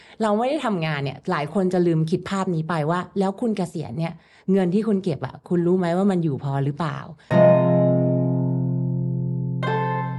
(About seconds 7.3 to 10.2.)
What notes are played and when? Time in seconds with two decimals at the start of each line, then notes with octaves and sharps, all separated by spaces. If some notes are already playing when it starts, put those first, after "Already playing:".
7.31 C3 F3 G#3 D#5
9.63 A4 C5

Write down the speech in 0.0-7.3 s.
เราไม่ได้ทำงานเนี่ยหลายคนจะลืมคิดภาพนี้ไปว่า แล้วคุณเกษียณเนี่ยเงินที่คุณเก็บอะคุณรู้ไหมว่ามันอยู่พอหรือเปล่า